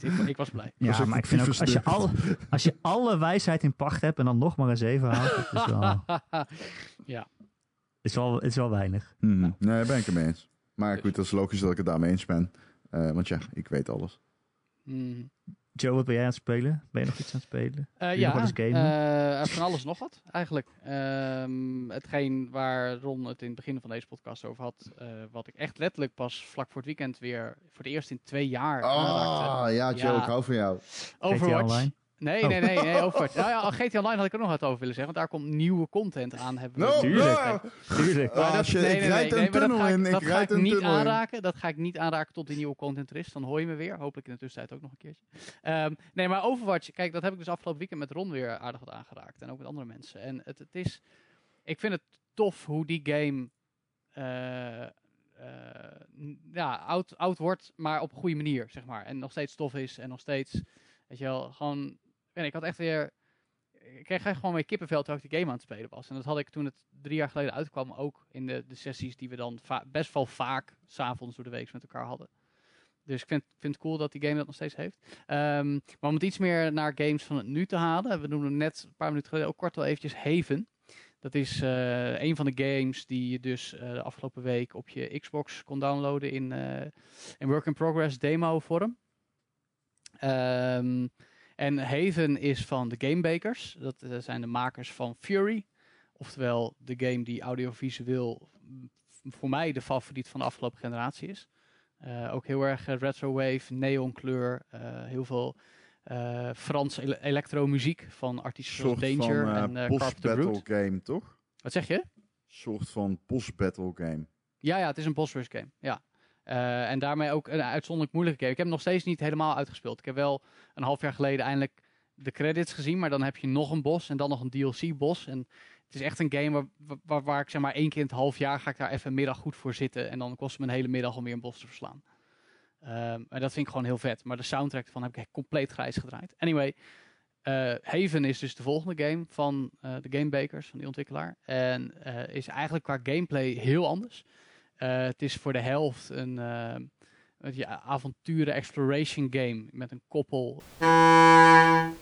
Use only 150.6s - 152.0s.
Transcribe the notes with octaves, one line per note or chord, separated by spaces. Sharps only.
E3